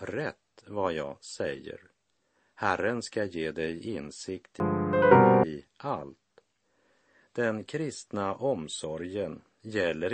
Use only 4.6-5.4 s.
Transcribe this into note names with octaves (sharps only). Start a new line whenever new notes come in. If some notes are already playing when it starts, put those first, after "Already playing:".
Already playing: G2 D3 F3 G#3
C5
B4
B2 G3 C4 A#4